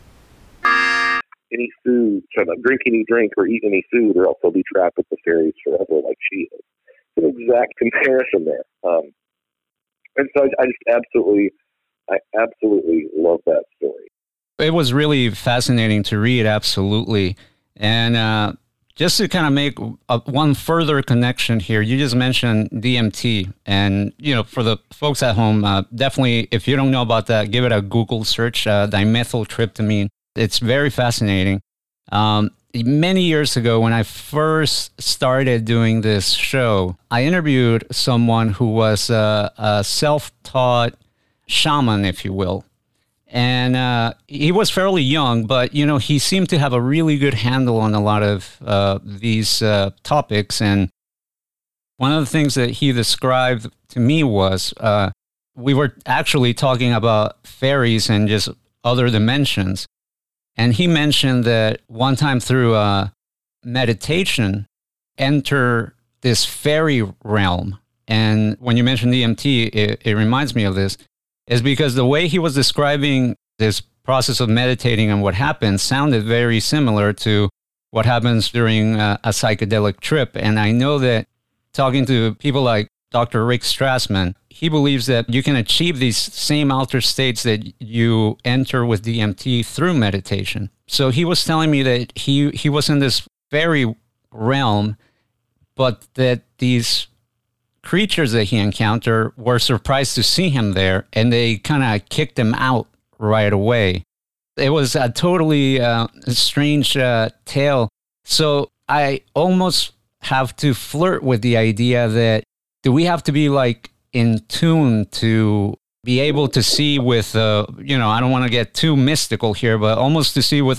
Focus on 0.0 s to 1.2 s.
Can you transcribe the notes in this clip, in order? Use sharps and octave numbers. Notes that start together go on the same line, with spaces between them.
A#3 C4 F4 D6 D#6 G#6